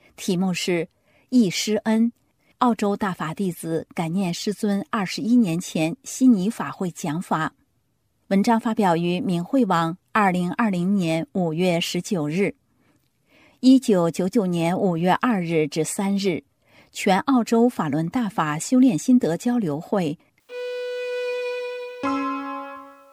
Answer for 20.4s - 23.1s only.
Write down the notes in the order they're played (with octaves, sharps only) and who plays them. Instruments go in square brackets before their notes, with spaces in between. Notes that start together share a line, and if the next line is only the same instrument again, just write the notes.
[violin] B4
[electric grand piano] C#4 C6 E6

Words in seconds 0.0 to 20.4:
题目是“忆师恩”，澳洲大法弟子感念师尊二十一年前悉尼法会讲法。文章发表于明慧网，二零二零年五月十九日。一九九九年五月二日至三日，全澳洲法轮大法修炼心得交流会